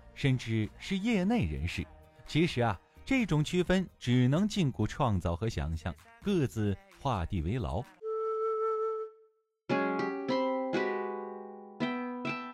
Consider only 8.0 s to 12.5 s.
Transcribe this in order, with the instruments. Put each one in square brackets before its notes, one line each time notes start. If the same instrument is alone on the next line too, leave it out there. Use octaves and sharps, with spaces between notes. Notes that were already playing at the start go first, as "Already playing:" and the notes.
[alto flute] A4
[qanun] F#3 G#3 C#4 G#4
G4
C4 B5 C6
G#3 F#4 G4 B4
B3 E5 G5
E5 G5 A5